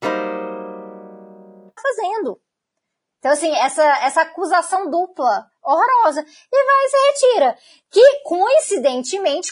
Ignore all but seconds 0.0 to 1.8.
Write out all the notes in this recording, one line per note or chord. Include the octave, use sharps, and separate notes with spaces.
F#3 G3 A#3 D#4 C5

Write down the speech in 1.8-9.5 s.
fazendo. Então, assim, essa, essa acusação dupla, horrorosa, e vai e se retira. Que, coincidentemente,